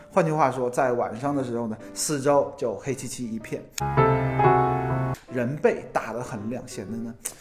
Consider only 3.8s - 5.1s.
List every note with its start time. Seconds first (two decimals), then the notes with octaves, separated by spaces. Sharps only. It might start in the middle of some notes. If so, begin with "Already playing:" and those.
Already playing: C#2 G#4
3.97 C3 A4
4.39 G#4
4.44 C3 F#4
4.90 C3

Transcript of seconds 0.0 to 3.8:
换句话说，在晚上的时候呢，四周就黑漆漆一片，